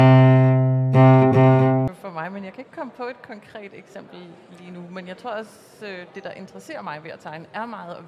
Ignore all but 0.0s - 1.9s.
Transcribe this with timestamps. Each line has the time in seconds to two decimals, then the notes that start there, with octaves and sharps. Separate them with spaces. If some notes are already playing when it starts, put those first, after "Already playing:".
Already playing: C3
0.94 C3
1.34 C3